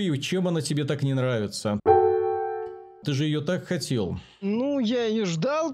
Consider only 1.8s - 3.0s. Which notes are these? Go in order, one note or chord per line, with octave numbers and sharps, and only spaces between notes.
F#4 A4 G5